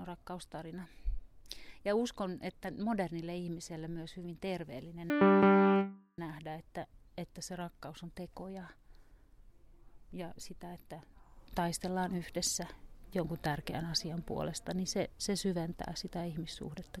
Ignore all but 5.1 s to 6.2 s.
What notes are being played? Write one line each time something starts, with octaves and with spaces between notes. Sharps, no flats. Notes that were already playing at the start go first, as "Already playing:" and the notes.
Already playing: D4
G3
G3